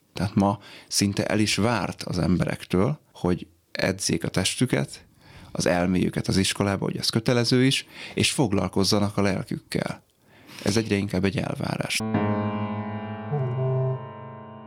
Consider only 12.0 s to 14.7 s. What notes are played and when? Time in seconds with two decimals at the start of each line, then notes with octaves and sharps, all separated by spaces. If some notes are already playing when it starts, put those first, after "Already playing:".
Already playing: A2
12.14 G#2
13.31 D3
13.39 C3
13.46 B2
13.55 C3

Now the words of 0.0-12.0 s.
tehát ma szinte el is várt az emberektől, hogy edzék a testüket, az elméjüket az iskolába, hogy ez kötelező is, és foglalkozzanak a lelkükkel. Ez egyre inkább egy elvárás